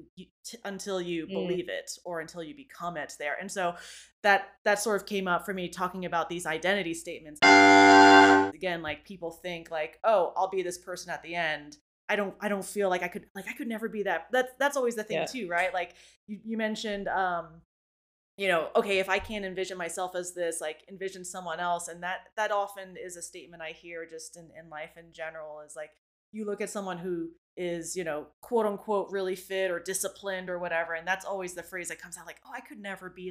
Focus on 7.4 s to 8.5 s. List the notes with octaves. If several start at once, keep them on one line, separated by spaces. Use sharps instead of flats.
G2 F5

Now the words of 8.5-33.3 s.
Again like people think like oh i'll be this person at the end. I don't i don't feel like i could like i could never be that. That's that's always the thing yeah. too right? Like you, you mentioned um you know okay if i can't envision myself as this like envision someone else and that that often is a statement i hear just in, in life in general is like you look at someone who is you know quote unquote really fit or disciplined or whatever and that's always the phrase that comes out like oh i could never be